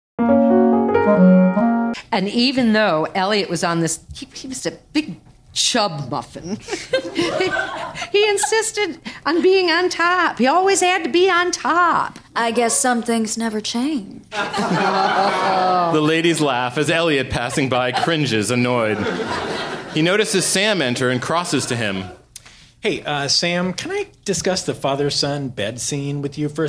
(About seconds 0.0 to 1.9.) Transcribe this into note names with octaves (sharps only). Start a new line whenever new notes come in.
A#3
A#3 C#4
F#4
G#4
G#4
A#4
G#3
F#3
G#3
A#3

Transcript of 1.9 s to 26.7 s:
And even though Elliot was on this, he, he was a big chub muffin. he, he insisted on being on top. He always had to be on top. I guess some things never change. The ladies laugh as Elliot, passing by, cringes, annoyed. He notices Sam enter and crosses to him. Hey, uh, Sam, can I discuss the father son bed scene with you for a